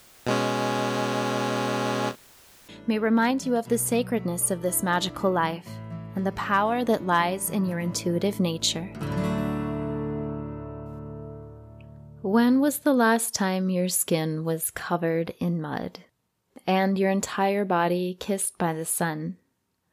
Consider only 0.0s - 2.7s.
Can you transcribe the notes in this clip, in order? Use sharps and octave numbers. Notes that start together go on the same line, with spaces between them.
B2 G#3 C#4